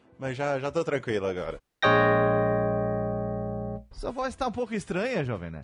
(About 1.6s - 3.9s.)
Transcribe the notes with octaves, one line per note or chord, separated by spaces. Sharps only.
A#1 G#3 C#5 D#5 G5 A#6